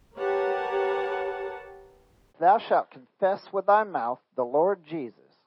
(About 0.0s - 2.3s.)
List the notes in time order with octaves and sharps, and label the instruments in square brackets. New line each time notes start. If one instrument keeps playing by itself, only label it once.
[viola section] G4 A#4 B4 C#5 F#5 A5